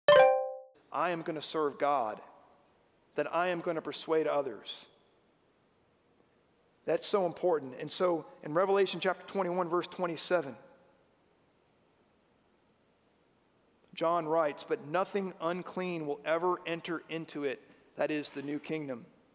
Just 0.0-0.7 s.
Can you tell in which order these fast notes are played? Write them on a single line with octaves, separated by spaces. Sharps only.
D5 C6 C5 G5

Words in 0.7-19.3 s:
I am going to serve God, that I am going to persuade others. That's so important. And so in Revelation chapter 21, verse 27, John writes, But nothing unclean will ever enter into it, that is, the new kingdom,